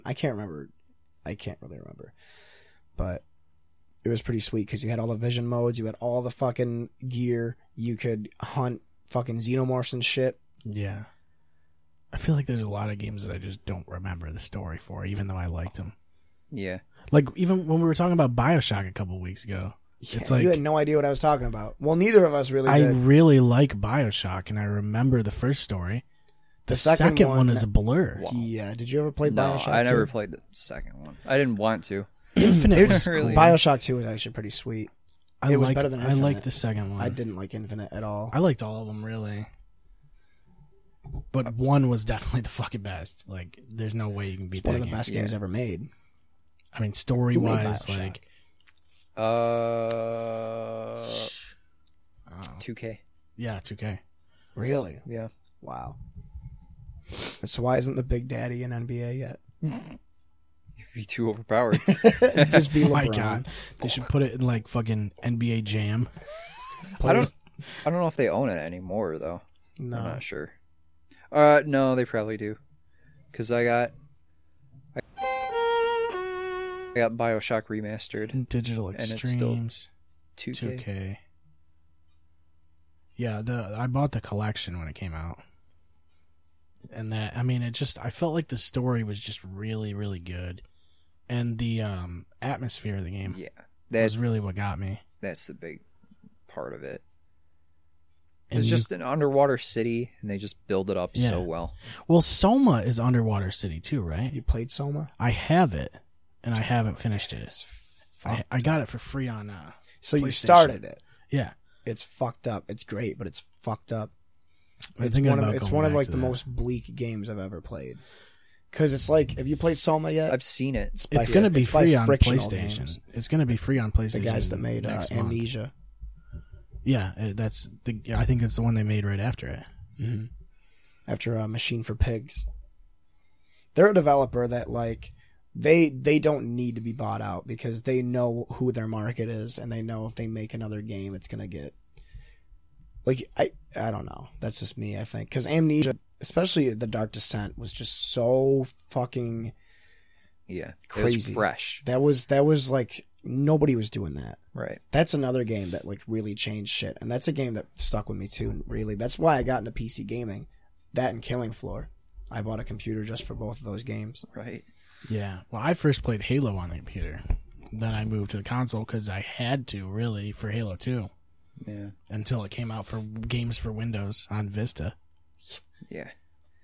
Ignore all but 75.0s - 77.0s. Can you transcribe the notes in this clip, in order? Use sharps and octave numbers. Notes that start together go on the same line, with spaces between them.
C5 G5
A#4
F#4